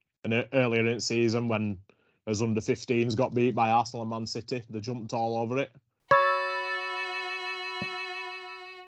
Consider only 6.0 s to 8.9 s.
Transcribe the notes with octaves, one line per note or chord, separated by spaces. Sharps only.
F#4 C#5 B5 E6 A6